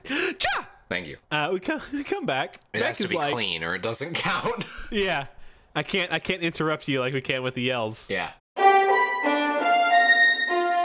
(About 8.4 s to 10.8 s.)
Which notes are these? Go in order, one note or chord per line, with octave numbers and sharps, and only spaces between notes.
G4
B5
D4
F5
A#6
F4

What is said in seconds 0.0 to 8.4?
Cha! Thank you. Uh, we come we come back. It Beck has to be like, clean or it doesn't count. Yeah. I can't I can't interrupt you like we can with the yells. yeah.